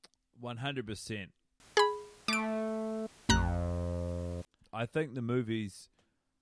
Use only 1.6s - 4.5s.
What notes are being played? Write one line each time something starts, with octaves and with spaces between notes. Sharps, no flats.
G#4 B5
A3 D6 D7
A1 F2 A#5 F#6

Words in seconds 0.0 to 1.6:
One hundred percent.